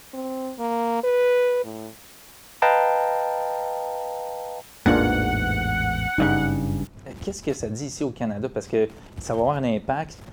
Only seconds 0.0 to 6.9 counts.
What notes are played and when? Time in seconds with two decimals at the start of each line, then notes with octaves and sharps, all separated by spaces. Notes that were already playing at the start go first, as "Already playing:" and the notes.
0.14 C4
0.59 A#3
1.04 B4
1.64 A2
2.62 B4 D#5 F5 G5 A5 A#5
4.86 A1 E2 G#2 A#3 D4 F4 F#5
6.18 F#1 G2 C#3 D#4